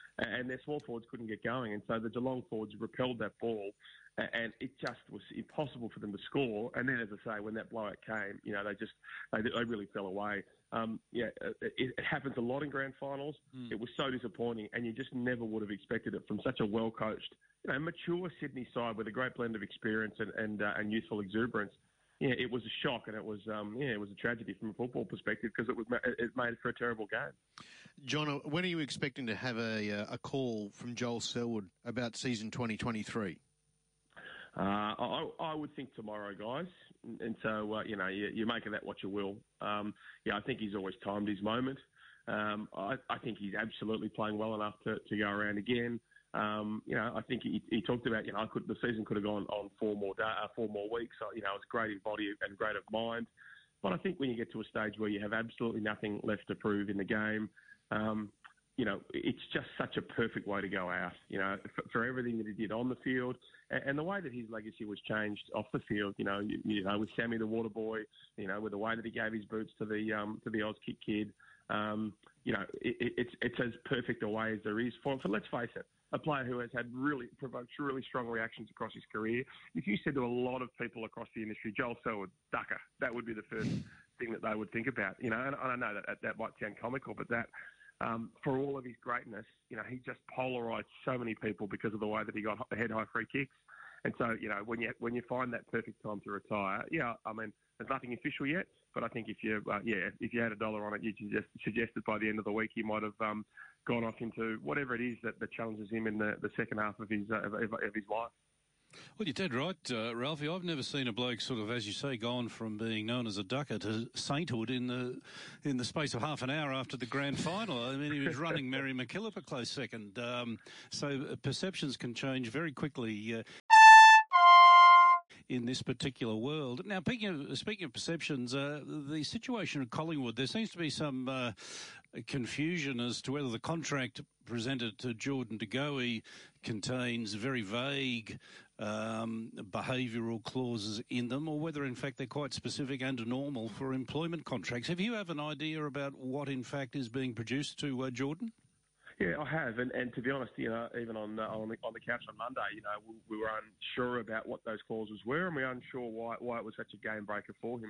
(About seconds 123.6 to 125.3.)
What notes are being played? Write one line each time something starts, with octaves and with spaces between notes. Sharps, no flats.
A5
F5 C6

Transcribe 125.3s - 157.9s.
in this particular world. Now, speaking of, speaking of perceptions, uh, the situation at Collingwood, there seems to be some uh, confusion as to whether the contract presented to Jordan De Goey contains very vague um, behavioural clauses in them, or whether in fact they're quite specific and normal for employment contracts. Have you have an idea about what in fact is being produced to uh, Jordan? Yeah, I have, and, and to be honest, you know, even on uh, on, the, on the couch on Monday, you know, we, we, were unsure about what those clauses were, and we were unsure why why it was such a game breaker for him.